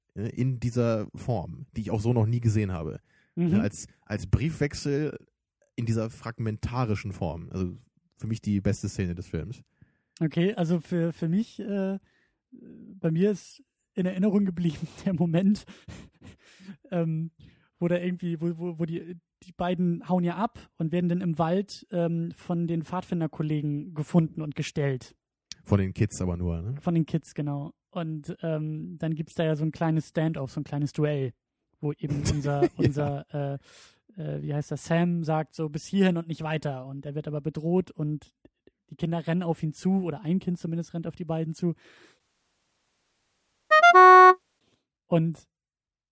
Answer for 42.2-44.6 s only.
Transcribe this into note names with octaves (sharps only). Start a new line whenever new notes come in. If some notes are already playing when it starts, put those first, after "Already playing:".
D#5
F5
F#4